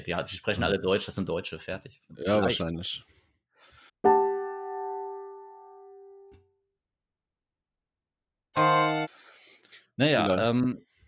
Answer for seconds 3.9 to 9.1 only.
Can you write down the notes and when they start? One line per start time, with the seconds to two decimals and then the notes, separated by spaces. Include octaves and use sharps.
4.04 G4 F#5 A5
8.56 D#3 C5 F5 F#5 A5